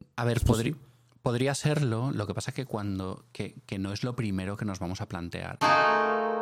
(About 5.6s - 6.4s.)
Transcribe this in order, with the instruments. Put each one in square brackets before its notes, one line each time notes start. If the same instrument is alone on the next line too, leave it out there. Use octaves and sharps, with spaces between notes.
[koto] A3 D#4 F4 F#4 G#4 A#4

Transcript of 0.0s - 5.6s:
A ver, podría, podría serlo. Lo que pasa es que cuando. Que, no es lo primero que nos vamos a plantear.